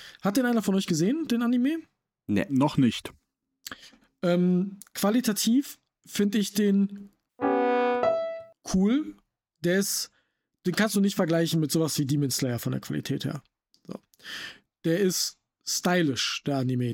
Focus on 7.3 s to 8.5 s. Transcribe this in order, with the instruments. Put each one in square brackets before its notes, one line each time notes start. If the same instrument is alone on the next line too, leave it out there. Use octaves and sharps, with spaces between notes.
[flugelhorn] B3 [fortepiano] C#4 G4
[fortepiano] E5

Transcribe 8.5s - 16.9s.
cool. Der ist, den kannst du nicht vergleichen mit sowas wie Demon Slayer von der Qualität her. So. Der ist stylisch, der Anime.